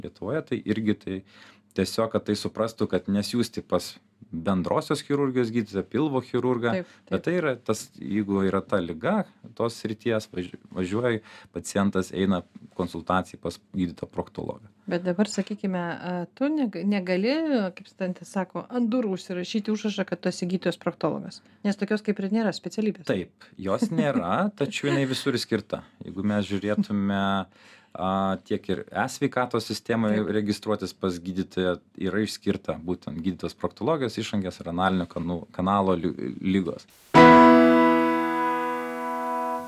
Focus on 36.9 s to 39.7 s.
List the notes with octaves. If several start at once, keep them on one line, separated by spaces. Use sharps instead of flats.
E3 B3 E4 B5 B6